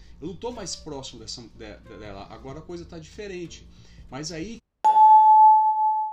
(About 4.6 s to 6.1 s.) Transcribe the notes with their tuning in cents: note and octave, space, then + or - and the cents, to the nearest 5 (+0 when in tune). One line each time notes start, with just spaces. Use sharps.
A5 -30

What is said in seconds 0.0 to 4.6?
Eu não estou mais próximo dessa, dela. Agora a coisa está diferente. Mas aí